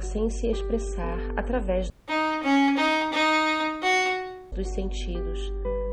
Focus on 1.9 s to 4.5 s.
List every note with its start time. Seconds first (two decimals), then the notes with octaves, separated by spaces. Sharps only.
2.09 D#4
2.43 C#4
2.77 D#4
3.13 D#4
3.82 F#4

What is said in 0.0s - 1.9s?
sem se expressar através